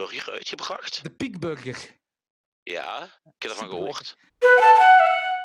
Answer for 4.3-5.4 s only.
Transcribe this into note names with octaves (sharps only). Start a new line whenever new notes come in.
B4
F#5
A5
A5
F#5
E5
F#5